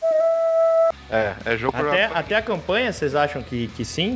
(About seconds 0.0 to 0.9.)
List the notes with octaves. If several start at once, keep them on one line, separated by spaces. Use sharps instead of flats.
E5
D#5
E5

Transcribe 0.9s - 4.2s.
É, é jogo até, pra... até a campanha, vocês acham que, que sim?